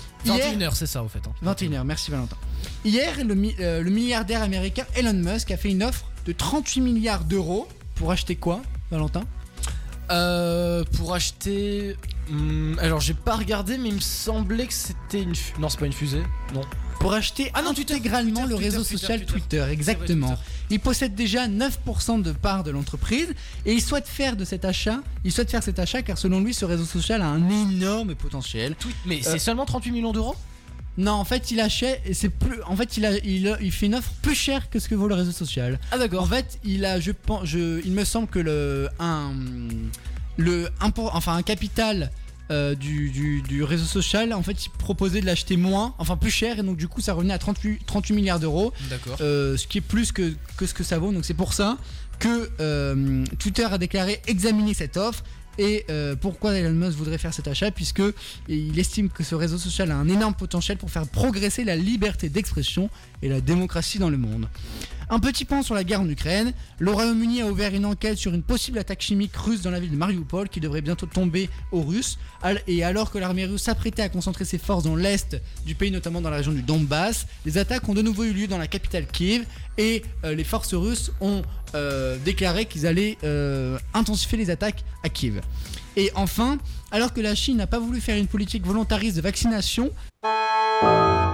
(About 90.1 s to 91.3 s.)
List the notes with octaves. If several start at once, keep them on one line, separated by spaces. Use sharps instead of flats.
A3 A4 G#5
A1 D#6
F2